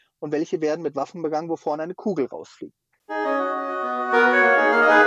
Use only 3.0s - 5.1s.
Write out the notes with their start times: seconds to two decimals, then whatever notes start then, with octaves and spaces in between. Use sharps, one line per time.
3.09 D#4 G#4
3.24 C#4 D#5
3.39 F#4
3.54 C#4
3.68 F#4
3.83 B3
3.98 F#4
4.12 B3 A#4
4.23 B4
4.27 F#4
4.32 C#5
4.42 A#3
4.57 D#4 G#4
4.72 A#3 F5
4.82 D#5
4.87 D#4 G#4 B4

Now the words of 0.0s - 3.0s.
und welche werden mit Waffen begangen, wo vorne eine Kugel rausfliegt.